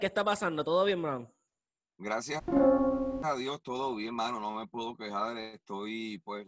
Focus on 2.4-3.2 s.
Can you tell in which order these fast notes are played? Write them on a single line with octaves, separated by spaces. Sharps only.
F4 C#4 C4